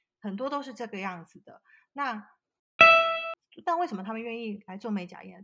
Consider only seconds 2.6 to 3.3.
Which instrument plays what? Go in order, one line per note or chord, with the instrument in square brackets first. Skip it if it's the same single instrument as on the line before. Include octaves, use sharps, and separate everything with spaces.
[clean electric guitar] E5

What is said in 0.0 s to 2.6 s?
很多都是这个样子的。那